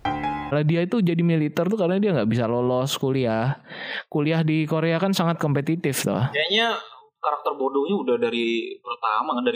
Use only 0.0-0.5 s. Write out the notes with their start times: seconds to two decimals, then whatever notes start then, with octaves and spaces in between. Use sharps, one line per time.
0.05 D2 G5
0.23 G#5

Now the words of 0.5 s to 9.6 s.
lah dia itu jadi militer tuh karena dia nggak bisa lolos kuliah. Kuliah di Korea kan sangat kompetitif tuh. Kayaknya karakter bodohnya udah dari pertama dari